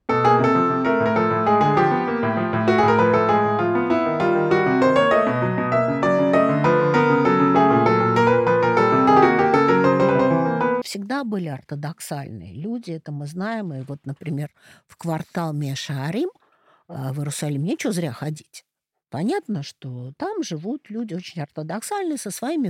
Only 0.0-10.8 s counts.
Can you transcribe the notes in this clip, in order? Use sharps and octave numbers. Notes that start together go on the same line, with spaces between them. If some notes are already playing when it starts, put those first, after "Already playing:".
B2 A4
A#3 G#4
C3 A4
F3
C3
A3 A#4
A2
A#4
F3 A4
A2
G#3 G#4
D3 G#4
F3 G4
B3
A#3
A2
F3
A2
A3 F#4
G#4
A2
A#4
F3 B4
A2 A4
G#3 G#4
A2
F3 F4
B3
B3 E4
D#3
G3 F4
D#3
G3 F#4
C3
D#3 C5
A#3 C#5
A3 D#5
B2
F#3
B2
A#3 E5
C#3
F#3 D5
C#3
A3 D#5
D3
F3 B4
D3
B3 A#4
C#3
F#3 A4
C#3
A3 G#4
A#2
F#3 A4
A#2
A#3 A#4
B4
A#2
F3 B4
A#2 A#4
G3 A4
C3
D#3 G#4
G4
A#3 F#4
A#3 G4
C#3 A4
F#3 A#4
C#3 C5
G3 C5
B4
C3 C5
E3
A#3
B3 B4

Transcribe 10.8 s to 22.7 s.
всегда были ортодоксальные люди, это мы знаем, и вот, например, в квартал Мешаарим э, в Иерусалим нечего зря ходить. Понятно, что там живут люди очень ортодоксальные, со своими